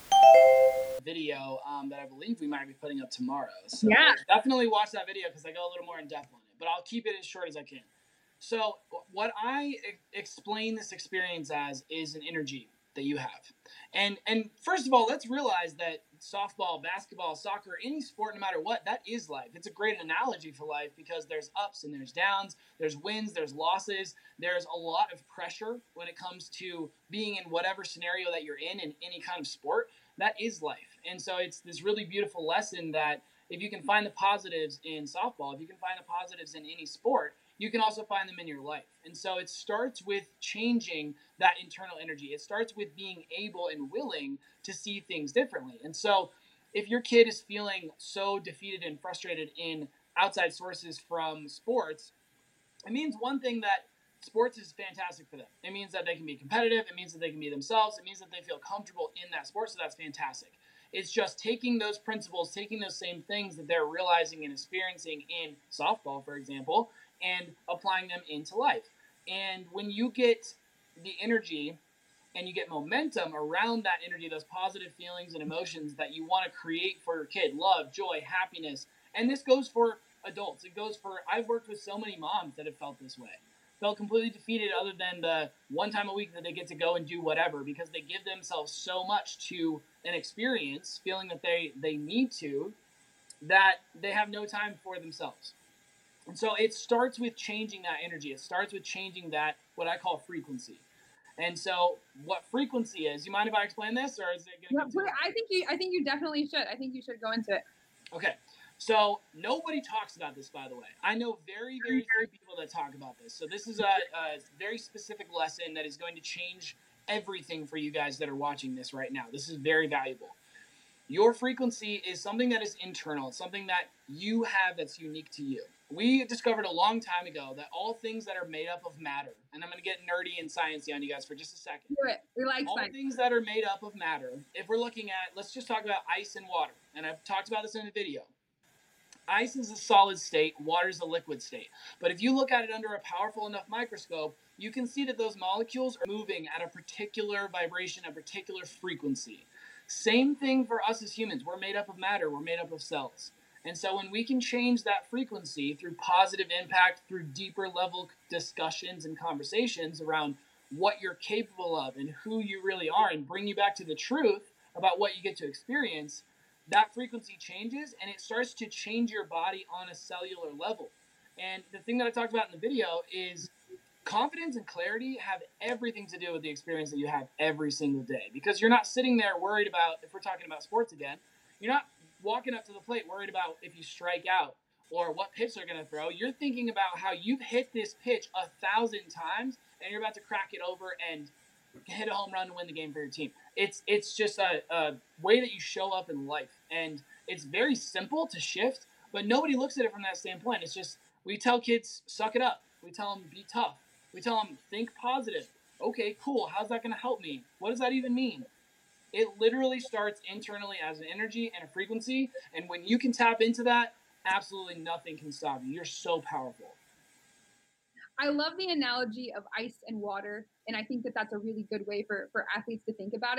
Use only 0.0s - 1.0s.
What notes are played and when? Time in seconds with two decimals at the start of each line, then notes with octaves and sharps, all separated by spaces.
0.12 G5
0.23 E5
0.34 C5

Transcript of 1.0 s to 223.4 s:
video um, that I believe we might be putting up tomorrow. So yeah. definitely watch that video because I go a little more in depth on it, but I'll keep it as short as I can. So, what I explain this experience as is an energy that you have. And and first of all, let's realize that softball, basketball, soccer, any sport, no matter what, that is life. It's a great analogy for life because there's ups and there's downs, there's wins, there's losses, there's a lot of pressure when it comes to being in whatever scenario that you're in in any kind of sport. That is life. And so it's this really beautiful lesson that if you can find the positives in softball, if you can find the positives in any sport, you can also find them in your life. And so it starts with changing that internal energy. It starts with being able and willing to see things differently. And so if your kid is feeling so defeated and frustrated in outside sources from sports, it means one thing that sports is fantastic for them. It means that they can be competitive, it means that they can be themselves, it means that they feel comfortable in that sport, so that's fantastic. It's just taking those principles, taking those same things that they're realizing and experiencing in softball, for example, and applying them into life. And when you get the energy and you get momentum around that energy, those positive feelings and emotions that you want to create for your kid love, joy, happiness. And this goes for adults. It goes for, I've worked with so many moms that have felt this way. Felt completely defeated, other than the one time a week that they get to go and do whatever because they give themselves so much to an experience, feeling that they, they need to, that they have no time for themselves. And so it starts with changing that energy. It starts with changing that what I call frequency. And so, what frequency is? You mind if I explain this, or is it? Going to I think you. I think you definitely should. I think you should go into it. Okay. So nobody talks about this, by the way. I know very, very few people that talk about this. So this is a, a very specific lesson that is going to change everything for you guys that are watching this right now. This is very valuable. Your frequency is something that is internal, something that you have that's unique to you. We discovered a long time ago that all things that are made up of matter, and I'm going to get nerdy and sciencey on you guys for just a second. Do it. We like all science. things that are made up of matter. If we're looking at, let's just talk about ice and water, and I've talked about this in a video. Ice is a solid state, water is a liquid state. But if you look at it under a powerful enough microscope, you can see that those molecules are moving at a particular vibration, a particular frequency. Same thing for us as humans. We're made up of matter, we're made up of cells. And so when we can change that frequency through positive impact, through deeper level discussions and conversations around what you're capable of and who you really are, and bring you back to the truth about what you get to experience, that frequency changes and it starts to change your body on a cellular level. And the thing that I talked about in the video is confidence and clarity have everything to do with the experience that you have every single day. Because you're not sitting there worried about if we're talking about sports again you're not walking up to the plate worried about if you strike out or what pitch they're going to throw. You're thinking about how you've hit this pitch a thousand times and you're about to crack it over and hit a home run to win the game for your team. It's it's just a, a way that you show up in life. And it's very simple to shift but nobody looks at it from that standpoint. It's just we tell kids suck it up. We tell them be tough we tell them, think positive. Okay, cool. How's that going to help me? What does that even mean? It literally starts internally as an energy and a frequency. And when you can tap into that, absolutely nothing can stop you. You're so powerful. I love the analogy of ice and water. And I think that that's a really good way for, for athletes to think about